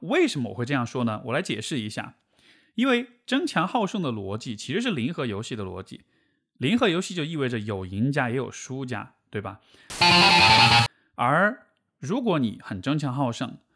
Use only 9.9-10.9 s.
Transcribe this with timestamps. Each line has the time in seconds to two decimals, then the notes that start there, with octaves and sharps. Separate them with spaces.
10.01 F3
10.12 F3
10.21 G3
10.31 F3
10.40 G2
10.50 A2
10.58 A#2
10.71 A#2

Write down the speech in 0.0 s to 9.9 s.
为什么我会这样说呢？我来解释一下。因为争强好胜的逻辑其实是零和游戏的逻辑，零和游戏就意味着有赢家也有输家，对吧？